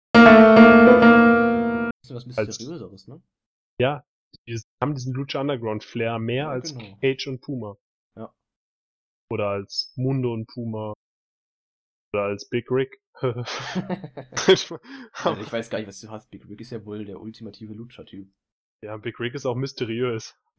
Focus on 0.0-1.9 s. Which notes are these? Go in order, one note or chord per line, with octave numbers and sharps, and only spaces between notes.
A#3
A3
A#3
B3
A#3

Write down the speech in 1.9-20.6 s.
Das ist was Mysteriöseres, ne? Ja, die haben diesen Lucha Underground Flair mehr ja, als genau. Cage und Puma. Oder als Mundo und Puma. Oder als Big Rick. also ich weiß gar nicht, was du hast. Big Rick ist ja wohl der ultimative Lucha-Typ. Ja, Big Rick ist auch mysteriös.